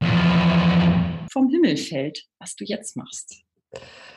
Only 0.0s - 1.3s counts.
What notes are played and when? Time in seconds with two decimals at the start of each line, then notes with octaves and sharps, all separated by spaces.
0.02 E2 F3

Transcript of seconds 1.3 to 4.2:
vom Himmel fällt, was du jetzt machst.